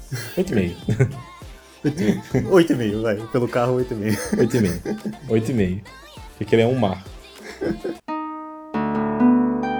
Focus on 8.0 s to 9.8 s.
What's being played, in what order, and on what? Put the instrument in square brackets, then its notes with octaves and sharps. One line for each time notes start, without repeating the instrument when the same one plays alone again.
[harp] D#4
D2
A2
B3
G5